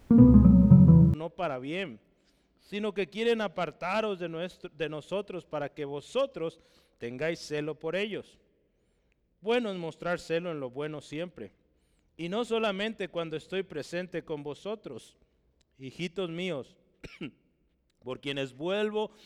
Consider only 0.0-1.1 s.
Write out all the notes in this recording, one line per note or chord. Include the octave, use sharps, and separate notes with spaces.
A#3
C#2 B2 B3
G#3
F#3
E1 D#2 C#3 F#3
E3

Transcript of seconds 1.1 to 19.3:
no para bien, sino que quieren apartaros de, nuestro, de nosotros para que vosotros tengáis celo por ellos. Bueno es mostrar celo en lo bueno siempre, y no solamente cuando estoy presente con vosotros, hijitos míos, por quienes vuelvo